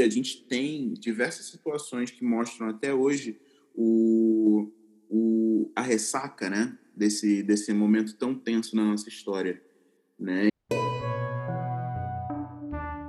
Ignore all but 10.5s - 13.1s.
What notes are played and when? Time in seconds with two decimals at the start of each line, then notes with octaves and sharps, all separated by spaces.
10.71 B2 B4
11.01 A#2 C#5
11.48 E3 F#5
11.96 F#2
12.30 D4
12.72 D#2 D4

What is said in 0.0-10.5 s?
a gente tem diversas situações que mostram até hoje o, o, a ressaca, né? Desse, desse momento tão tenso na nossa história. Né?